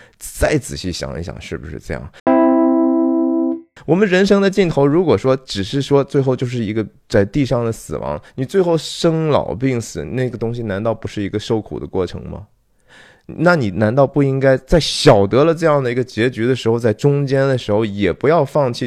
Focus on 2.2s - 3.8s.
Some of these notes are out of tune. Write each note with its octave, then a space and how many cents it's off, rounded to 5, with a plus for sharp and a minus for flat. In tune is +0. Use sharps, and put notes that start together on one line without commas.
C4 +0 E4 +0